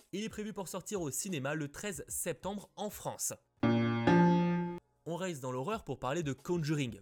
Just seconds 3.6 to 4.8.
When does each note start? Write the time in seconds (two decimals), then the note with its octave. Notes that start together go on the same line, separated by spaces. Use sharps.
3.63 A#2
4.07 F3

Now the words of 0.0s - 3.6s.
Il est prévu pour sortir au cinéma le 13 septembre en France.